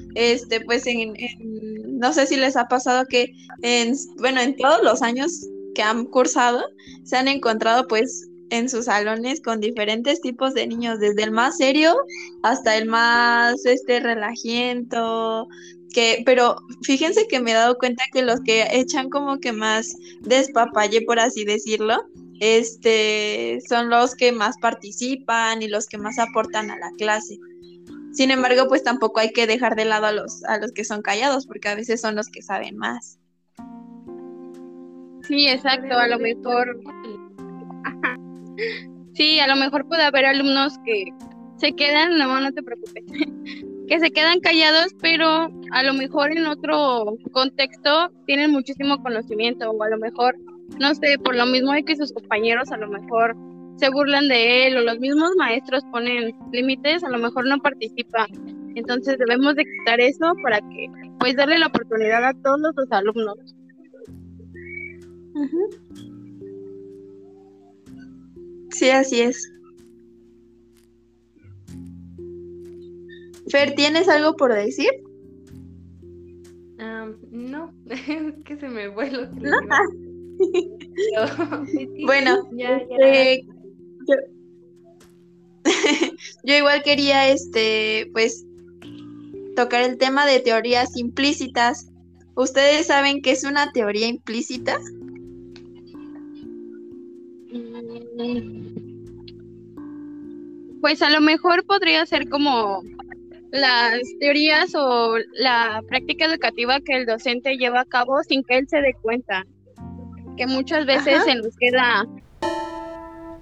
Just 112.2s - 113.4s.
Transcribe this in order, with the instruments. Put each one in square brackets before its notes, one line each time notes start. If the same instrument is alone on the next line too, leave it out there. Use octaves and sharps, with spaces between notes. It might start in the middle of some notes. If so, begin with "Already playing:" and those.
[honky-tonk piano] E4 A5 [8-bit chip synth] F4 D5 D#5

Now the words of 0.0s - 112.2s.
este pues en, no sé si les ha pasado que en bueno, en todos los años que han cursado se han encontrado pues en sus salones con diferentes tipos de niños, desde el más serio hasta el más este relajiento, que, pero fíjense que me he dado cuenta que los que echan como que más despapalle, por así decirlo, este, son los que más participan y los que más aportan a la clase. Sin embargo, pues tampoco hay que dejar de lado a los, a los que son callados, porque a veces son los que saben más. Sí, exacto, a lo mejor. Sí, a lo mejor puede haber alumnos que se quedan, no, te preocupes, que se quedan callados, pero a lo mejor en otro contexto tienen muchísimo conocimiento, o a lo mejor, no sé, por lo mismo de que sus compañeros a lo mejor se burlan de él o los mismos maestros ponen límites, a lo mejor no participa. Entonces debemos de quitar eso para que pues darle la oportunidad a todos los alumnos. Sí, así es. Fer, ¿tienes algo por decir? no, que se me vuelve. bueno, este, yo, igual quería, este, pues, tocar el tema de teorías implícitas. ¿Ustedes saben qué es una teoría implícita? Pues a lo mejor podría ser como las teorías o la práctica educativa que el docente lleva a cabo sin que él se dé cuenta, que muchas veces se nos queda